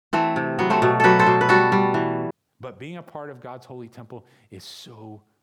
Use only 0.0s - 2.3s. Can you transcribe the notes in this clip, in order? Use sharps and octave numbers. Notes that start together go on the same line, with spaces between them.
E3 A3 C4
C3
F#3 B3
A3 C4
B2
F#3 G4 A4 B4
A4 C5
B2
B4
G3 F#4 A4
G3
E3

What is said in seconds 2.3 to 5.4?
but being a part of God's holy temple is so